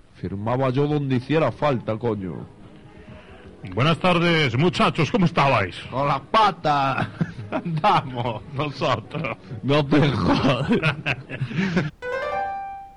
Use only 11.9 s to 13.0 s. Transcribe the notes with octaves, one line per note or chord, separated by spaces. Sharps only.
B4
C5
D5
G5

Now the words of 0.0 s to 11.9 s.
firmaba yo donde hiciera falta, coño. Buenas tardes, muchachos, ¿cómo estabais? Con las patas andamos nosotros. No te jodas.